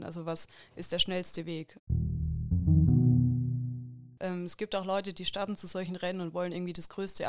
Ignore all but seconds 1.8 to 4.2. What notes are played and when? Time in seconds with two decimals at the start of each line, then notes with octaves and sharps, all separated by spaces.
1.90 D#1
2.51 F2
2.67 D#3
2.88 B2